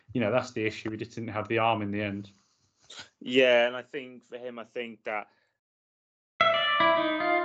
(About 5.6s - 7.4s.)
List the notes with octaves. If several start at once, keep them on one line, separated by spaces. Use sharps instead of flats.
E5
D5
E4
D#4
F4